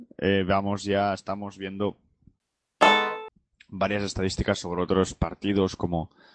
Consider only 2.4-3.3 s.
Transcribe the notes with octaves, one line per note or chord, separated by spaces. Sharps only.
D#3 G#3 B3 A4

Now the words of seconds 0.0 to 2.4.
eh, vamos ya, estamos viendo